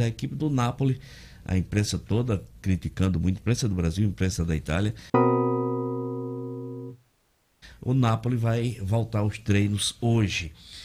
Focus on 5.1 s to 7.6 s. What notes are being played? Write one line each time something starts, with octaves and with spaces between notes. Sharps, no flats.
B2 C4 F#4 A#4 B5 D#6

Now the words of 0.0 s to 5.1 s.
A equipe do Napoli, a imprensa toda criticando muito, a imprensa do Brasil, a imprensa da Itália,